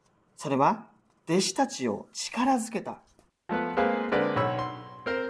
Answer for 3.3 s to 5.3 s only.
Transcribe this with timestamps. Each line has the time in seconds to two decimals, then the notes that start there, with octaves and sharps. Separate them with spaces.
3.49 F3 A3 B3 B4
3.77 G#3 A#3 C4 G#4 B4 F5
4.12 D3 G#3 C4 A#4 B4 D5
4.36 B1 B2 C#5 B5 E6
4.59 C6
5.06 C4 A#4 C5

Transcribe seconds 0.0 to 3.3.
それは、弟子たちを力づけた